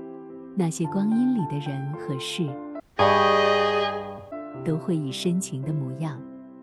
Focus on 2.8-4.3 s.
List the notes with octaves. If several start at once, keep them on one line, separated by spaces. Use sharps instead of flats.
G2 G4 G#4 D5 D#5 G#5 C#6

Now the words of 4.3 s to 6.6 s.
都会以深情的模样，